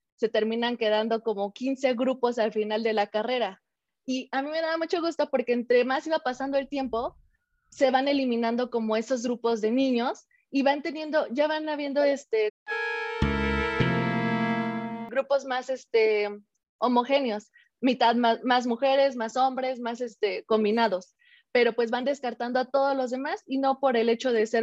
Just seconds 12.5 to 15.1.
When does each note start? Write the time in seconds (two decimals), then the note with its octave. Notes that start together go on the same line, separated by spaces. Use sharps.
12.68 A4 A#4 G#5
13.22 C#2 E4
13.80 C3 F3 A3 A#3